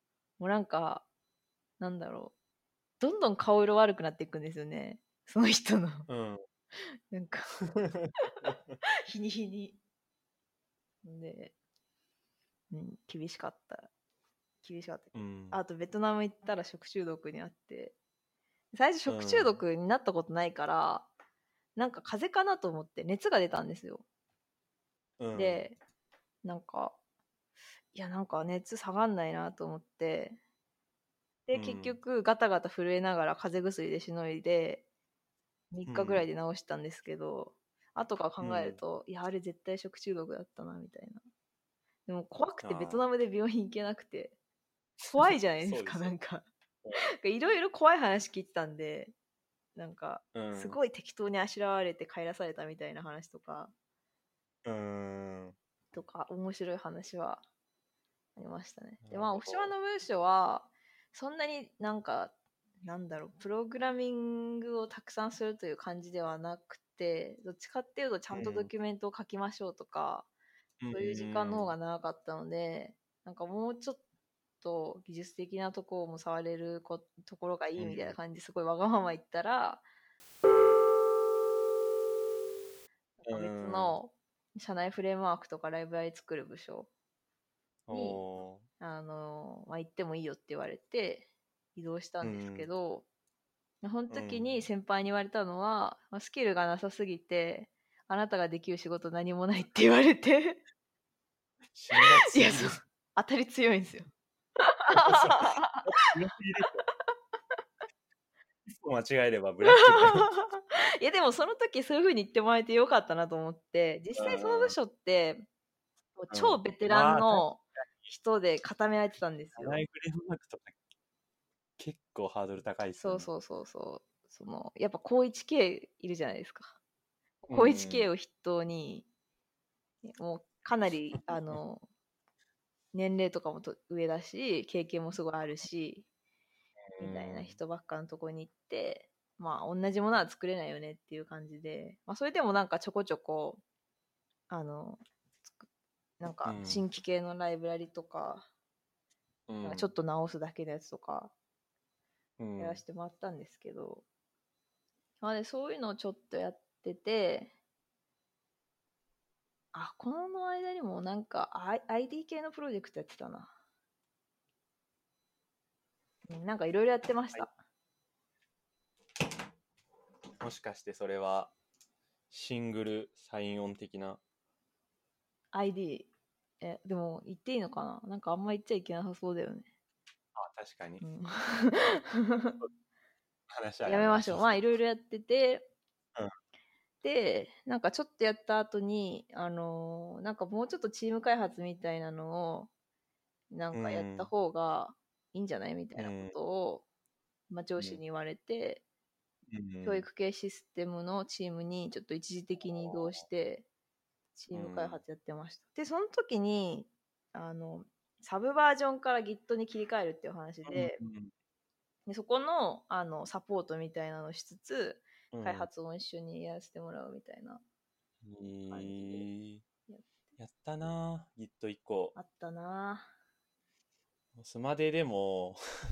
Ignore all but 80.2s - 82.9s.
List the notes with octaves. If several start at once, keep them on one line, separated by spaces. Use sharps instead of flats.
G4 A4 C5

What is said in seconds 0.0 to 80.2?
もうなんかなんだろう。どんどん顔色悪くなっていくんですよね。その人の。うん。なんか。日に日に。で、うん、厳しかった。厳しかった。うん。あとベトナム行ったら食中毒にあって。最初食中毒になったことないから、なんか風邪かなと思って熱が出たんですよ、うん。でなんかいやなんか熱下がんないなと思って。でうん。結局ガタガタ震えながら風邪薬でしのいで 3日ぐらいで治したんですけど、後から考えると、いやあれ絶対食中毒だったなみたいな。でも怖くてベトナムで病院行けなくて怖いじゃないですか なんかいろいろ怖い話聞いてたんでなんかうん。すごい適当にあしらわれて帰らされたみたいな話とかうん。とか面白い話はありましたね。でまあオフショアの文章はそんなになんかなんだろうプログラミングをたくさんするという感じではなくてどっちかっていうとちゃんとドキュメントを書きましょうとか、そういう時間の方が長かったので、なんかもうちょっと技術的なところも触れることころがいいみたいな感じですごいわがまま言ったら、